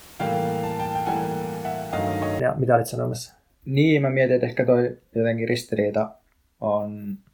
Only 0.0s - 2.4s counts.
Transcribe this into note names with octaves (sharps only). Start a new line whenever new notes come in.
A2 E3 G3 A#3 F5 G5
A5
G5 A5
G5
A2 E3 G3 A#3 F#5 G#5
E5 F#5
G2 D#3 F#3 A3 D#5 F5
C#5 D#5